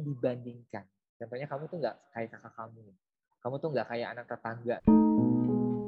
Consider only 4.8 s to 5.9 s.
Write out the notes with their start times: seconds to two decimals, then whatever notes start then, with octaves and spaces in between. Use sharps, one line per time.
4.87 A3 D#4
5.18 B2
5.48 G#3